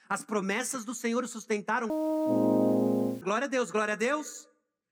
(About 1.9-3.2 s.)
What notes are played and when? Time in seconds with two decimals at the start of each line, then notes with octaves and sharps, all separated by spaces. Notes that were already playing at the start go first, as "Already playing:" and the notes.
Already playing: D#4
2.27 A#2 G#3 C4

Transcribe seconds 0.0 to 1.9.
As promessas do Senhor o sustentaram.